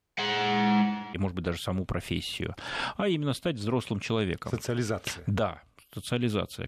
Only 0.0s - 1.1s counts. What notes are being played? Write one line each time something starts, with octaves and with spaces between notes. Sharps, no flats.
G#3 F#5